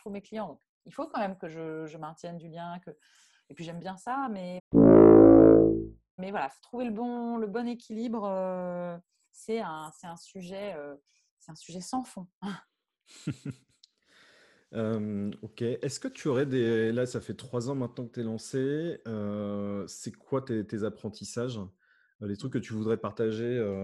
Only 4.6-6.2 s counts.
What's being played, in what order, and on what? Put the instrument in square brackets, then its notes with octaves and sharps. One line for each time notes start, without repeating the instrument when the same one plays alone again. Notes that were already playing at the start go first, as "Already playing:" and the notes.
[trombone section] A1